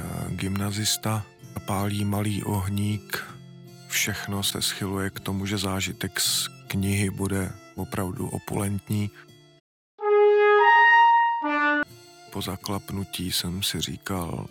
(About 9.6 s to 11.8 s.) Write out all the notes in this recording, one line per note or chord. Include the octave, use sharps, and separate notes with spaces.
G#4
A#5
D4